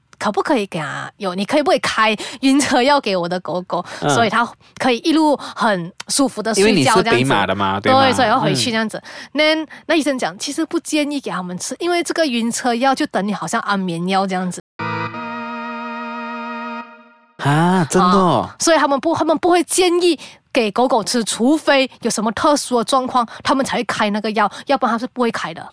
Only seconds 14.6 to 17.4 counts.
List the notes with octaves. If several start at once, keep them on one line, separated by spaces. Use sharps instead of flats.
A2 E3 A#4 B4 D6 D#6
A#3 D#5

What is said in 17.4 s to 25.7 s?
啊，真的哦。所以他们不，他们不会建议给狗狗吃，除非有什么特殊的状况，他们才会开那个药，要不然他是不会开的。